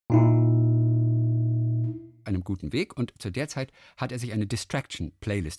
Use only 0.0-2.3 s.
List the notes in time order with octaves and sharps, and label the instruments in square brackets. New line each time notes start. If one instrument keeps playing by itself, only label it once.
[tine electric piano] A#2 D#4 E4